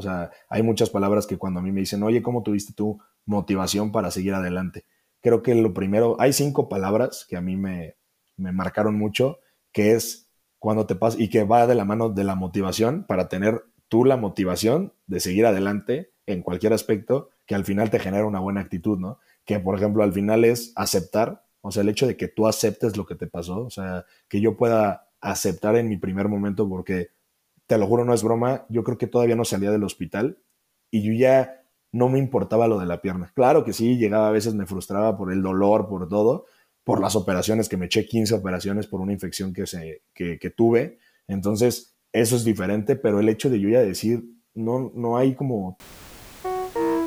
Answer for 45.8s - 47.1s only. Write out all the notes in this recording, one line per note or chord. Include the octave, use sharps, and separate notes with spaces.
F#4
E4 A#4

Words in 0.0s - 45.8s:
O sea, hay muchas palabras que cuando a mí me dicen, oye, ¿cómo tuviste tu motivación para seguir adelante? Creo que lo primero, hay cinco palabras que a mí me, me marcaron mucho, que es cuando te pasa, y que va de la mano de la motivación para tener tú la motivación de seguir adelante en cualquier aspecto que al final te genera una buena actitud, ¿no? Que por ejemplo al final es aceptar, o sea, el hecho de que tú aceptes lo que te pasó, o sea, que yo pueda aceptar en mi primer momento porque, te lo juro, no es broma, yo creo que todavía no salía del hospital y yo ya no me importaba lo de la pierna. Claro que sí, llegaba a veces, me frustraba por el dolor, por todo, por las operaciones, que me eché 15 operaciones por una infección que, se, que, que tuve. Entonces, eso es diferente, pero el hecho de yo ya decir, no, no hay como